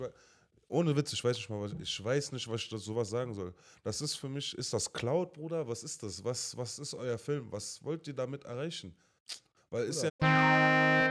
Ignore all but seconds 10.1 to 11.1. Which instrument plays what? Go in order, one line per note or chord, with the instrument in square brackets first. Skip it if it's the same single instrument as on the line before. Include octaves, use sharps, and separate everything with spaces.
[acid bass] D#3 [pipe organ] C4